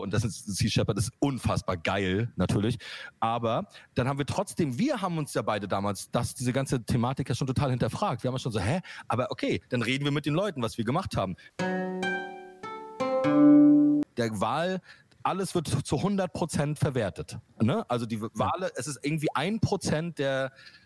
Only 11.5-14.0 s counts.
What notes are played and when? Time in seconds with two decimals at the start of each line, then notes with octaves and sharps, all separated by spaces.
11.59 F#3
12.03 G5
12.63 A4
13.00 C4
13.24 D3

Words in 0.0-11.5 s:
Und das ist Sea Shepherd ist unfassbar geil, natürlich. Aber dann haben wir trotzdem, wir haben uns ja beide damals, das, diese ganze Thematik ja schon total hinterfragt. Wir haben schon so, hä? Aber okay, dann reden wir mit den Leuten, was wir gemacht haben.